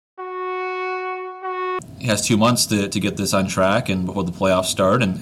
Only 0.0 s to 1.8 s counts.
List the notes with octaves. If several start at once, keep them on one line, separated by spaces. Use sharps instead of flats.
F#4
F#4